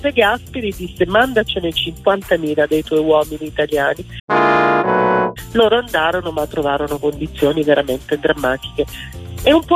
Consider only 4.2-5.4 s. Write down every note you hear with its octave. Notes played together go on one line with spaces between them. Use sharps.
D3 G#3 A#3 E4 F4
B1 A#2 F#3 A3 B4